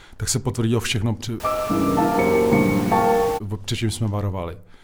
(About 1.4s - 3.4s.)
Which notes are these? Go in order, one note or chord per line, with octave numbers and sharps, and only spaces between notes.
D#5 D6 E6
G2 C#3 E3 A#3
E4 A#4 F5 A5
F#2 A#3 G4 C5 C#7
A#1 G2 C#7
A#4 F5 G5 A5 C#6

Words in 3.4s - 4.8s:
před čím jsme varovali.